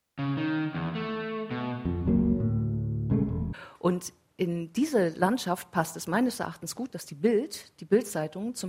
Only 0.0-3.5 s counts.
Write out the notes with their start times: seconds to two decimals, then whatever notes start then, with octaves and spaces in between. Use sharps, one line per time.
0.19 C#3
0.37 D#3
0.74 E2
0.95 A3
1.51 B2
1.85 F2
2.05 F#1 C#2 F#3 A#3
2.36 D2 A2
3.10 A#1 C#3 G#3 A3
3.29 E1